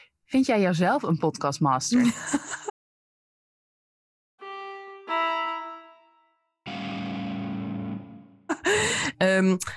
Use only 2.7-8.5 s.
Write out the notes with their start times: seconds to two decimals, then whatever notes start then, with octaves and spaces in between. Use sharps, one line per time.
4.40 G4
5.07 E4 A#5
6.67 A2 G3 C#4 F5 F#5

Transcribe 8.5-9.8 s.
um,